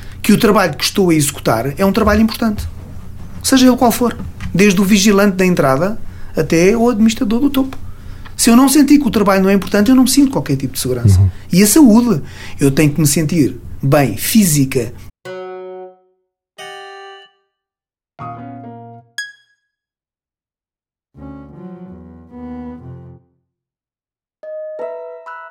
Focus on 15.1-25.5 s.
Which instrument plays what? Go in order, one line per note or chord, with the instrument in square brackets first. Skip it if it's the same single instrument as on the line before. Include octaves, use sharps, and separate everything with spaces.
[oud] F#3
[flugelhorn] G4 [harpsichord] D#5 F#5 [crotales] A6 F7 F#7
[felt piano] D#2 C#6 D#6 [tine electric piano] A#2 F5
[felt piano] B3 C#4
A#3
[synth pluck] G#6
[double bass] D2 C#4
F3 F#3
E2
D#2 B3
F2 C3
[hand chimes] D#5
[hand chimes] B4 [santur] E5 A#5
[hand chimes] B5 E6 F#6